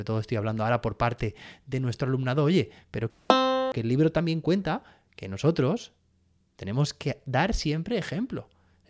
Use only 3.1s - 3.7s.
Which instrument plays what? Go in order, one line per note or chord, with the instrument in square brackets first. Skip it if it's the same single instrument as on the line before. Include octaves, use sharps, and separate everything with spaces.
[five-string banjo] C4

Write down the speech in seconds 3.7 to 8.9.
que el libro también cuenta que nosotros tenemos que dar siempre ejemplo. Es